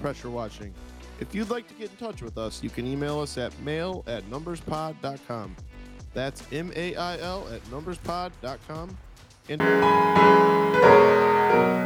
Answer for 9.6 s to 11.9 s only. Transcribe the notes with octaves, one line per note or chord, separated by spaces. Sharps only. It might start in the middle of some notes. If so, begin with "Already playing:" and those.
Already playing: F#2 E3 G#3
G#5 B5
F#2 E3 G#3 G#5 B5
B4
E2 B2 G#3 A#4 C#5
B2 F#3 A#4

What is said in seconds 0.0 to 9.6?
Pressure Washing. If you'd like to get in touch with us, you can email us at mail at numberspod.com. That's M A I L at numberspod.com. And